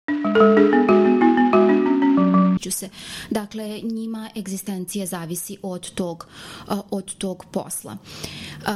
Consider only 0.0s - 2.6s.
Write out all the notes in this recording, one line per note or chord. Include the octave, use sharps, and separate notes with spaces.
D4
G#3
A4
G#3
D4 G#4
B3
G#3 F#4
B3
B3 E4
B3
G#3 F#4
D4
C#4
C#4
F#3
F#3